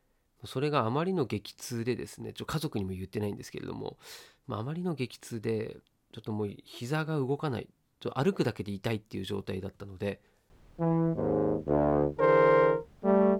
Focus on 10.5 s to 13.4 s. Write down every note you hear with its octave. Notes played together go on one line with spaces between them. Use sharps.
E3
G#1 D#2 G#2
D2
D3 E3 G#4 A#4 C5
G3 A3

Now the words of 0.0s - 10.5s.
それがあまりの激痛でですね、ちょ家族にも言ってないんですけれども、まあ、あまりの激痛で、ちょっともう膝が動かない、ちょ歩くだけで痛いっていう状態だったので、